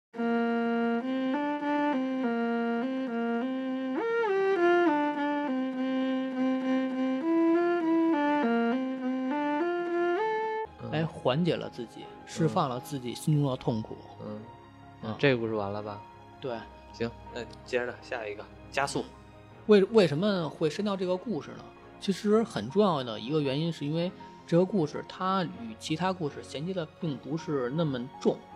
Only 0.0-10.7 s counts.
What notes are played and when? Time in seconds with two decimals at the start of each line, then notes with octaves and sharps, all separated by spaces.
0.16 A#3
1.04 C4
1.34 D4
1.64 D4
1.93 C4
2.23 A#3
2.81 C4
3.11 A#3
3.41 C4
4.00 A#4
4.29 G4
4.59 F4
4.88 D4
5.18 D4
5.47 C4
5.76 C4
6.36 C4
6.65 C4
6.95 C4
7.24 E4
7.54 F4
7.84 E4
8.13 D4
8.43 A#3
8.71 C4
9.02 C4
9.31 D4
9.60 F4
9.90 F4
10.19 A4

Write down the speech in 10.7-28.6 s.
嗯来缓解了自己，释放了自己心中的痛苦。嗯嗯这个故事完了吧？对，行，那接着下一个加速。为为什么会深到这个故事呢？其实很重要的一个原因是因为这个故事它与其他故事衔接的并不是那么重，